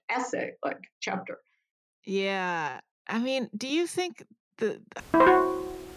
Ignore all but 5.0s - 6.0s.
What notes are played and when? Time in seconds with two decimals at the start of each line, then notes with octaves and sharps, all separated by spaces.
5.14 E4
5.20 C5
5.27 F#4